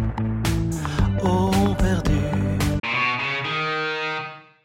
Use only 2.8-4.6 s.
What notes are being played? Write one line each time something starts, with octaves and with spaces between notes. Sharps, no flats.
A#2
B2
C#3
D#3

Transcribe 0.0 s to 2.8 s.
Auront perdu